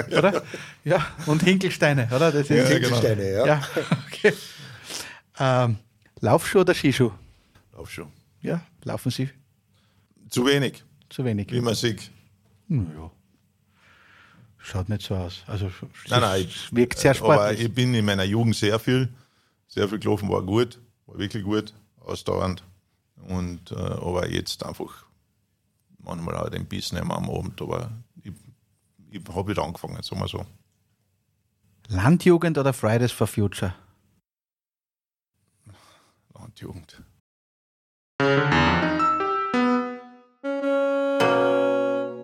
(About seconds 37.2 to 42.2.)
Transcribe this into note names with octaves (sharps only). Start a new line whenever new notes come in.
C#3
D3
E2
F2
D#4
E6
G4
B3
C#4
C#4
B2 A#3